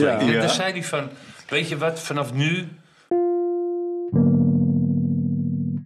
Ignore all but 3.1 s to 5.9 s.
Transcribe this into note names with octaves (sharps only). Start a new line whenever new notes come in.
F4
G#2 D3 F#3 A#3 B3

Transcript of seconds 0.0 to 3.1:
En dan zei hij van... Weet je wat, vanaf nu...